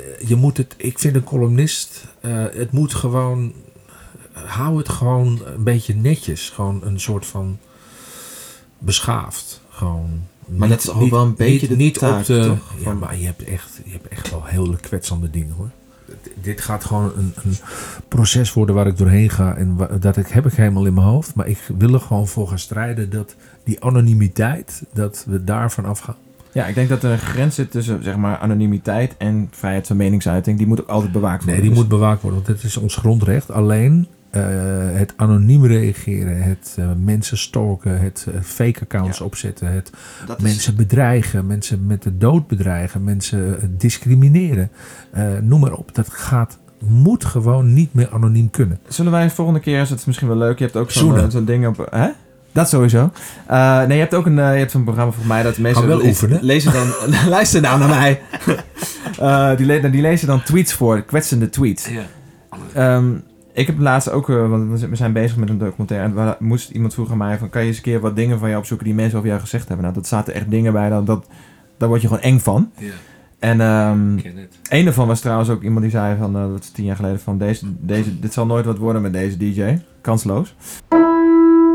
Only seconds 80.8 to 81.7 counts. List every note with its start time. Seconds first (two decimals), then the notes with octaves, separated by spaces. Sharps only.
80.92 E4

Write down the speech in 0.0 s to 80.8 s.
je moet het. Ik vind een columnist. eh, het moet gewoon. Hou het gewoon een beetje netjes. Gewoon een soort van. beschaafd. Gewoon. Maar dat is ook wel een beetje de niet taak, op de. toch? Ja, Van- maar je hebt echt, je hebt echt wel hele kwetsende dingen hoor. Dit gaat gewoon een, een proces worden waar ik doorheen ga. En dat ik, heb ik helemaal in mijn hoofd. Maar ik wil er gewoon voor gaan strijden dat die anonimiteit, dat we daarvan afgaan. Ja, ik denk dat er een grens zit tussen zeg maar anonimiteit en vrijheid van meningsuiting. Die moet ook altijd bewaakt worden. Nee, die Dus- moet bewaakt worden, want het is ons grondrecht. Alleen eh, het anoniem reageren, het eh, mensen stalken, het eh, fake accounts Ja. opzetten, het Dat is, mensen bedreigen, mensen met de dood bedreigen, mensen discrimineren, eh, noem maar op. Dat gaat, moet gewoon niet meer anoniem kunnen. Zullen wij volgende keer, is het misschien wel leuk, je hebt ook zo'n Zoenen. zo'n ding op... Hè? Dat sowieso. Eh, nee, je hebt ook een, je hebt zo'n programma voor mij dat mensen... Gaan we wel oefenen? Lezen dan... luister nou naar mij. Eh, die, le- die lezen dan tweets voor, kwetsende tweets. ja. Ehm, ik heb laatst ook, eh, want we zijn- bezig met een documentaire. En waar moest iemand vroeg aan mij van, kan je eens een keer wat dingen van jou opzoeken die mensen over jou gezegd hebben? Nou, dat zaten echt dingen bij, dat, dat, daar word je gewoon eng van. Ja. En ehm, een daarvan was trouwens ook iemand die zei van, eh, dat is tien jaar geleden, van deze, deze, dit zal nooit wat worden met deze DJ. Kansloos.